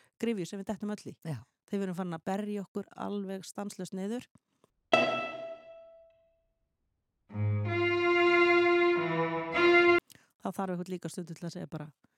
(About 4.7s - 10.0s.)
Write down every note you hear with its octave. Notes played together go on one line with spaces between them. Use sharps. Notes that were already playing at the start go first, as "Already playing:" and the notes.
E5
G#2
F4 F5
E3
F4 F5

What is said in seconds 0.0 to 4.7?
grifju sem við dettum öll í. Við erum fann að berja okkur alveg stanslöst niður